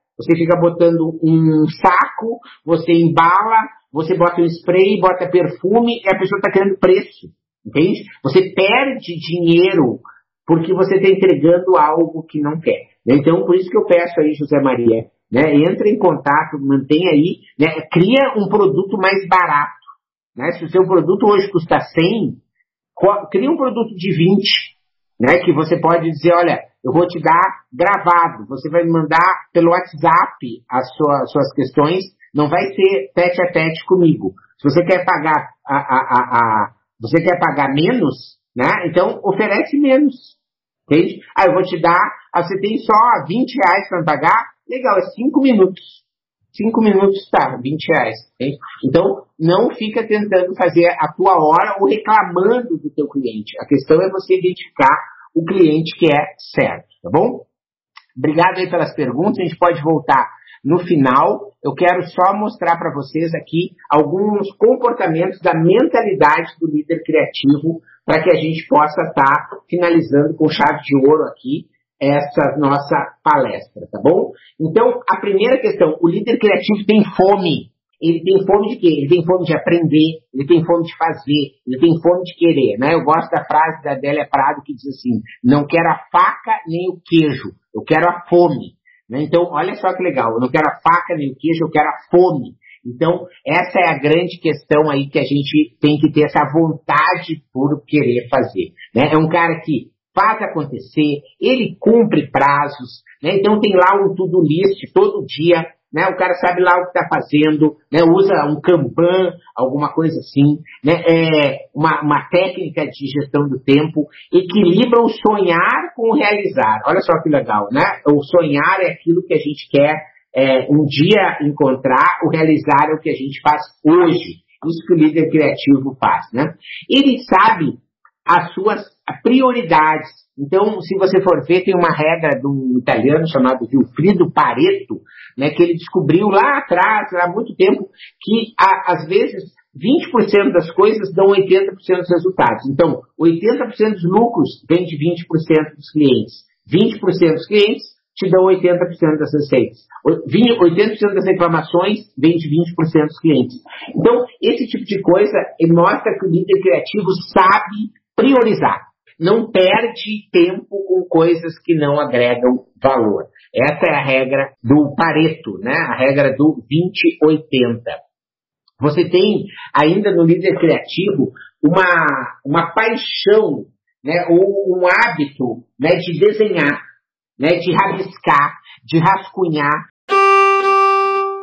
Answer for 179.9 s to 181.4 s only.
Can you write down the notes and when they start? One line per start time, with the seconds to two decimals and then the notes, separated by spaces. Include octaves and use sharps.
180.09 G4
180.62 G4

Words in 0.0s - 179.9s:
você fica botando um saco, você embala, você bota um spray, bota perfume e a pessoa está querendo preço. Entende? Você perde dinheiro porque você está entregando algo que não quer. Então, por isso que eu peço aí, José Maria, né, entre em contato, mantenha aí, né, cria um produto mais barato. Né? Se o seu produto hoje custa 100, cria um produto de 20. né? Que você pode dizer, olha, eu vou te dar gravado, você vai me mandar pelo WhatsApp as suas, suas questões, não vai ser tete a tete comigo. Se você quer pagar a, a, a você quer pagar menos, né? Então oferece menos. Entende? Ah, eu vou te dar, ah, você tem só 20 reais para pagar? Legal, é 5 minutos. 5 minutos tá, 20 reais. Entende? Então, não fica tentando fazer a tua hora ou reclamando do teu cliente. A questão é você identificar o cliente que é certo, tá bom? Obrigado aí pelas perguntas, a gente pode voltar no final. Eu quero só mostrar para vocês aqui alguns comportamentos da mentalidade do líder criativo para que a gente possa estar tá finalizando com chave de ouro aqui essa nossa palestra, tá bom? Então, a primeira questão, o líder criativo tem fome. Ele tem fome de quê? Ele tem fome de aprender, ele tem fome de fazer, ele tem fome de querer, né? Eu gosto da frase da Adélia Prado que diz assim, não quero a faca nem o queijo, eu quero a fome. Né? Então, olha só que legal, eu não quero a faca nem o queijo, eu quero a fome. Então, essa é a grande questão aí que a gente tem que ter essa vontade por querer fazer. Né? É um cara que faz acontecer, ele cumpre prazos, né? então tem lá um to-do list todo dia, né? o cara sabe lá o que está fazendo, né? usa um Kanban, alguma coisa assim, né? é uma, uma técnica de gestão do tempo, equilibra o sonhar com o realizar. Olha só que legal, né? O sonhar é aquilo que a gente quer é, um dia encontrar, o realizar é o que a gente faz hoje. Isso que o líder criativo faz, né? Ele sabe as suas prioridades. Então, se você for ver, tem uma regra de um italiano chamado Wilfrido Pareto, né, que ele descobriu lá atrás, há muito tempo, que às vezes 20% das coisas dão 80% dos resultados. Então, 80% dos lucros vem de 20% dos clientes. 20% dos clientes te dão 80% das receitas. 80% das reclamações vem de 20% dos clientes. Então, esse tipo de coisa mostra que o líder criativo sabe priorizar. Não perde tempo com coisas que não agregam valor. Essa é a regra do Pareto, né? a regra do 20-80. Você tem ainda no líder criativo uma, uma paixão né, ou um hábito né, de desenhar né, de rabiscar, de rascunhar,